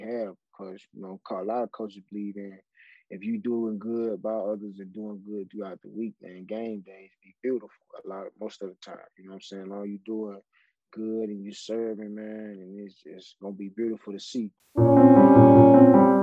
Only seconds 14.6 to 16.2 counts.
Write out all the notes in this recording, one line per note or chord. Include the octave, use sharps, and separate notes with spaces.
A#2 C#4
C4
G3
A#2
A#2
C4
G3